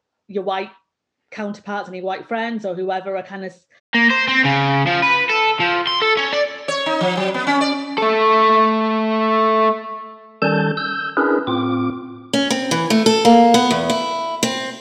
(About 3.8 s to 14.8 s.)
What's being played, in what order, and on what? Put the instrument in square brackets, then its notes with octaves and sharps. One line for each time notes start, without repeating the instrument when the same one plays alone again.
[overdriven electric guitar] A#3
C5
C4
C#3
F3
B4
A4
F3
C6
A4
C#4
D5
[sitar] C#5
D#4
F3
F#3
B3
C#4
D5
[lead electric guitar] A3 A4
[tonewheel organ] D#3 G3 C#4 A4 A5 G6
E6 G6
C#4 D4 E4 G#4 A#4 B4
A2 C4 F4 D6
[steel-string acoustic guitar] C#4
C4
E3
A3
A4
A#3
B3
E2
E4
C4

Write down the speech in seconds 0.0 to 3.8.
your white counterparts and your white friends or whoever are kind of